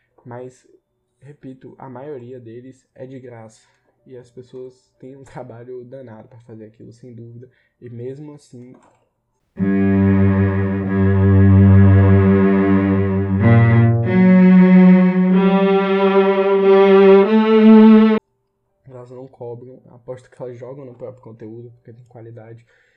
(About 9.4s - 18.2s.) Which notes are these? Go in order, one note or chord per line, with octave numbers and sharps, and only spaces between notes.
G2
G2
A#2
F#3
G3
G3
A3